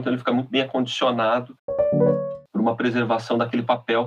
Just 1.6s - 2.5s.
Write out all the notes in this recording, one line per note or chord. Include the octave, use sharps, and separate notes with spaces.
C#5
D5
D3 F#3 A#3
B4
C#5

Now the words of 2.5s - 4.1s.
por uma preservação daquele papel,